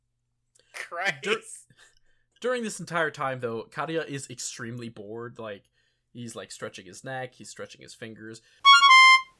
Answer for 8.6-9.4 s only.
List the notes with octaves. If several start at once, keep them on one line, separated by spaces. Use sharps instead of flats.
C#6
F6
C#6
C6